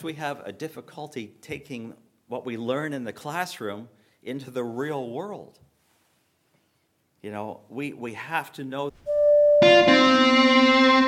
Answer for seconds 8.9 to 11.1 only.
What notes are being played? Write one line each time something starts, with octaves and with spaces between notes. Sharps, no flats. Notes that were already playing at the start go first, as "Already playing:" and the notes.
D5
F4
C4 D#4
B3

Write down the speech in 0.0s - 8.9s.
we have a difficulty taking what we learn in the classroom into the real world. You know, we, we have to know